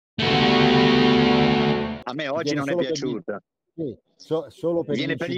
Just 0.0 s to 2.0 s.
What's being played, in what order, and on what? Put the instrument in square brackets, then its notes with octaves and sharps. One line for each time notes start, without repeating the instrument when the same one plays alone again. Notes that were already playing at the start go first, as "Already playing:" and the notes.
[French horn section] G2 B3 [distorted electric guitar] A3 F#4